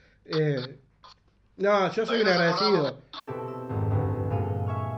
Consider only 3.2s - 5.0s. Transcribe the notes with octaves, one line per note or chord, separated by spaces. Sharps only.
B2 C4 E4 G4 A4
E6
G#1 F2 G#2
A1 D2 G2
G2 A#2 G#3 A4 F5 D#7
E5 G#5 C#6 F6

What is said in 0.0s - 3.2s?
eh, no, yo soy un agradecido.